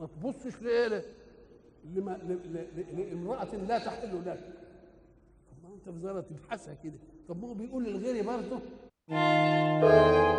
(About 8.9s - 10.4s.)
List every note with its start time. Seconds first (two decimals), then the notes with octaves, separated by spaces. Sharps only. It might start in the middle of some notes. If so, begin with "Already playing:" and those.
9.10 D#3 F4 A5
9.82 E2 G#4 A4 B4 C5 E5 G5 G#5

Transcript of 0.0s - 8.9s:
تبصش لامرأة لا تحل لك طب ما أنت بزاره تبحثها كده. طب ما هو بيقول للغير برضه